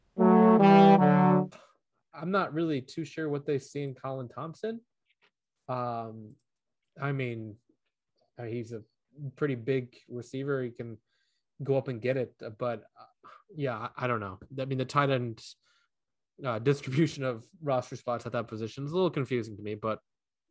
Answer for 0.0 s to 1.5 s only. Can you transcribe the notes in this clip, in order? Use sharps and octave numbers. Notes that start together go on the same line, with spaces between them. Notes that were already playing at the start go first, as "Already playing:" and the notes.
F#3 A3
E3 G3
D3 F#3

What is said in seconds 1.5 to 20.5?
I'm not really too sure what they see in Colin Thompson. Um, I mean, uh, he's a pretty big receiver. He can go up and get it, but uh, yeah, I, don't know. I mean, the tight end uh, distribution of roster spots at that position is a little confusing to me, but